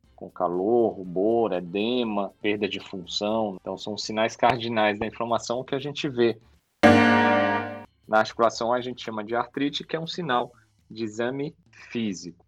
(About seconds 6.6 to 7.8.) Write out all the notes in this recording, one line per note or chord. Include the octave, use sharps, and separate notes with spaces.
G#2 A#3 D4 F#5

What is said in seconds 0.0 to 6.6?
Com calor, rubor, edema, perda de função. Então, são sinais cardinais da inflamação que a gente vê.